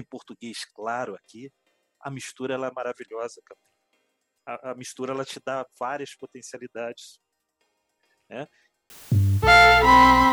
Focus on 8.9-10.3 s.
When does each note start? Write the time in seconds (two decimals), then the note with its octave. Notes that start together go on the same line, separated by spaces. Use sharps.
9.12 G2
9.43 B1 A4 F5
9.84 C4 B5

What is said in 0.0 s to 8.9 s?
em português claro aqui, a mistura ela é maravilhosa, A, a mistura ela te dá várias potencialidades. Né?